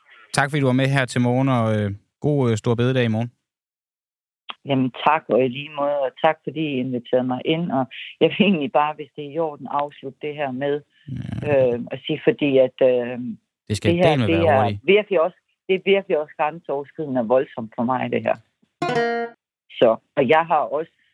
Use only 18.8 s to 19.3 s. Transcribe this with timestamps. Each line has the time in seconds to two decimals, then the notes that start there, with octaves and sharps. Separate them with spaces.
18.82 F4
18.89 B3
18.95 A#3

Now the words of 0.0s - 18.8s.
tak fordi du var med her til morgen, og øh, god øh, stor bededag i morgen. Jamen tak, og i lige måde, og tak fordi I inviterede mig ind. Og jeg vil egentlig bare, hvis det er i orden, afslutte det her med Ja. øh, at sige, fordi at øh, Det skal det her, det det er hurtigt. virkelig også, det er virkelig også grænseoverskridende og voldsomt for mig, det her.